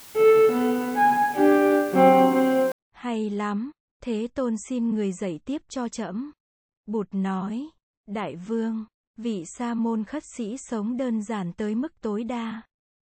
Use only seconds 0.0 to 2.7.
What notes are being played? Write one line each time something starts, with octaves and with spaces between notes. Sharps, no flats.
A4
B3
G#5
D4 G4
F#3 C4
C4